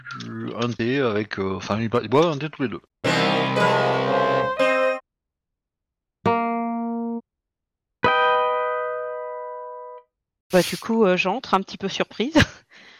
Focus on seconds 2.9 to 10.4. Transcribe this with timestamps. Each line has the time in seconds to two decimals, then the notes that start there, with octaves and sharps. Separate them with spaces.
3.04 C2 D#3 E3 B3 C4
3.56 F3 G#3 B4
4.06 C#3 C5
4.59 C4 C5 D#5
6.26 A#3
8.04 B4 D#5 G5